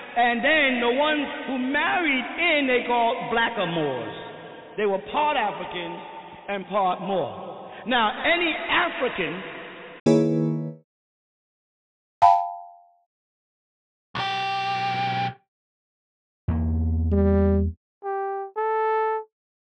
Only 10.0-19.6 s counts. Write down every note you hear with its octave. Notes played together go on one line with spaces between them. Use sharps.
D#3 A#3 E4 G#4 B4 C#5
F5 G5 A5 B5
B1 G4
E2 A#3
G3
G4
A4